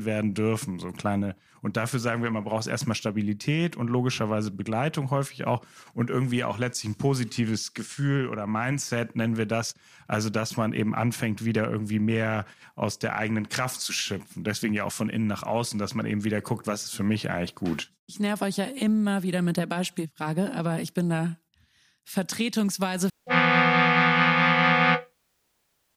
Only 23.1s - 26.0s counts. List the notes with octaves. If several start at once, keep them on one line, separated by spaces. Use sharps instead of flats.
E3 F3 B3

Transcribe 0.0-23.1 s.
werden dürfen, so kleine. Und dafür sagen wir immer, brauchst erstmal Stabilität und logischerweise Begleitung häufig auch und irgendwie auch letztlich ein positives Gefühl oder Mindset nennen wir das. Also, dass man eben anfängt, wieder irgendwie mehr aus der eigenen Kraft zu schöpfen. Deswegen ja auch von innen nach außen, dass man eben wieder guckt, was ist für mich eigentlich gut. Ich nerv euch ja immer wieder mit der Beispielfrage, aber ich bin da vertretungsweise